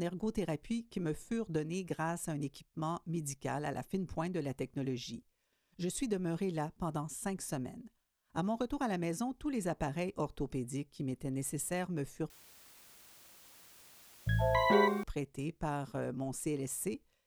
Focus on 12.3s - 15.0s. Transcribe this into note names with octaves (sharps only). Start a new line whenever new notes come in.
A1 G#6
C5 E5 A5
B5 C6
G#3 G4 G#4